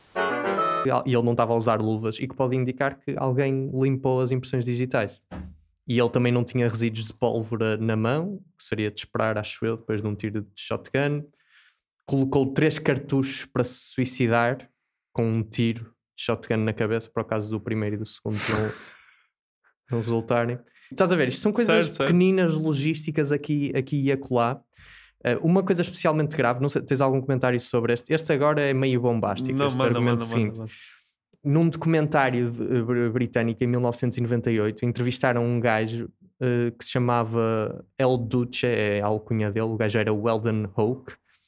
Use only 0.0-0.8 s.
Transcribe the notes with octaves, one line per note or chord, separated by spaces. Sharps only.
F#2 F#3 A3 F#4 G#4 C#5
B2 D4
G2 A#2 F3 G3
D2 E3 F#3 A4 D#5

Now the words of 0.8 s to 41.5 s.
E ele não estava a usar luvas, e que pode indicar que alguém limpou as impressões digitais. E ele também não tinha resíduos de pólvora na mão, que seria de esperar, acho eu, depois de um tiro de shotgun. Colocou três cartuchos para se suicidar com um tiro de shotgun na cabeça, por acaso do primeiro e do segundo não, não resultarem. Estás a ver, isto são coisas Certo, certo. pequeninas, logísticas aqui, aqui e acolá. Eh, uma coisa especialmente grave, não sei, tens algum comentário sobre este? Este agora é meio bombástico, Não, este manda, argumento manda, seguinte. Num documentário de- eh, br- britânico em 1998, entrevistaram um gajo eh, que se chamava El Duce, é a alcunha dele, o gajo era Weldon Hoke,